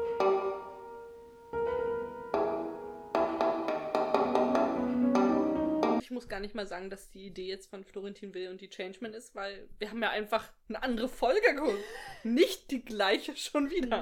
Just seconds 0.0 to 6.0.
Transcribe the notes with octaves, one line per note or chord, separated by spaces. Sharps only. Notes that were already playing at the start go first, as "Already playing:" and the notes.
Already playing: A#4
G3
A#4
B4
A#4
E3 G#4
E3
E3
D#3
D#3
C#3
B3
D#3
C#4
E3
B3
B3
C#4
G3
D#4
D#4
A#3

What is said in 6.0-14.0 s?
Ich muss gar nicht mal sagen, dass die Idee jetzt von Florentin Will und die Changeman ist, weil wir haben ja einfach eine andere Folge geguckt. Nicht die gleiche schon wieder.